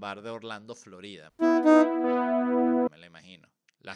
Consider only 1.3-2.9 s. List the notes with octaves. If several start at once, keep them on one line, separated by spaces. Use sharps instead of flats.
B3 E4
D#4
E4
B3